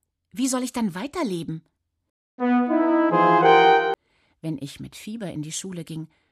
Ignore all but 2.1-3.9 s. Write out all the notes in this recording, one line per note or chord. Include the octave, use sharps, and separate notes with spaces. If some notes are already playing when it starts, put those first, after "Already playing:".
B3
D#4 E4
E3 F3 F4 G#4 C5
F4 G4 A#4 F#5 G5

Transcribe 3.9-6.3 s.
Wenn ich mit Fieber in die Schule ging,